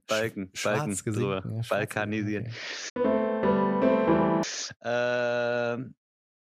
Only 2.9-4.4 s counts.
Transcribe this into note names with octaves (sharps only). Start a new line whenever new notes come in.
B3
A3 C4
G3 B3
A3 C4
E3 G3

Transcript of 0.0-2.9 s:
Balken, Schwarz Balken drüber. ja, schwarz- Balkanisieren.